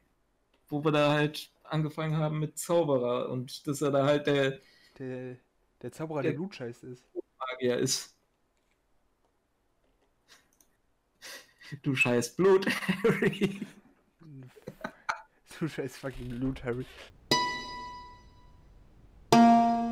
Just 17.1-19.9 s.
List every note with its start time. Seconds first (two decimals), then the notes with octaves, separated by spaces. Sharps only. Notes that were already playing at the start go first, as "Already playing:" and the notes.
17.31 B5
19.32 A#3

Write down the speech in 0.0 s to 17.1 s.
wo wir da halt angefangen haben mit Zauberer und dass er da halt der Der, der Zauberer, der Der- Blutscheiß ist. Magier ist. Du scheiß Blut, Harry. Du scheiß fucking Blut, Harry.